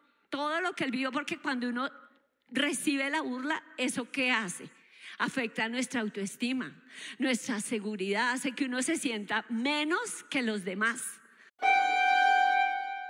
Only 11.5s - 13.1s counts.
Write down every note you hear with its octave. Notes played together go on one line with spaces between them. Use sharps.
F#5 G5